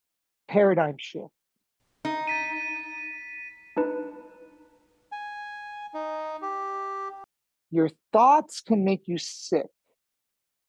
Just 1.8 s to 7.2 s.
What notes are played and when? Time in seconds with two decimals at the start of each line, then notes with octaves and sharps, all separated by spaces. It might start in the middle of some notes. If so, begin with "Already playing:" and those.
2.05 D#4
2.27 A6 B6 D#7
3.77 D4 D#4 B4
5.12 G#5
5.94 D#4
6.42 G4